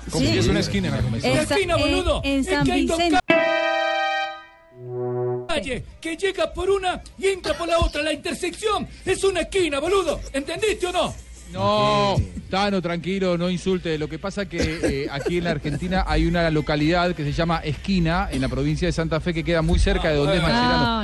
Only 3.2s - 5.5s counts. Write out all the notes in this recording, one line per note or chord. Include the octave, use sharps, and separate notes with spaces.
E4 D#5 G5
B2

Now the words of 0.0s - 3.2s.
Sí. Es una esquina. En esquina, en- boludo. en es San que hay dos Vicente.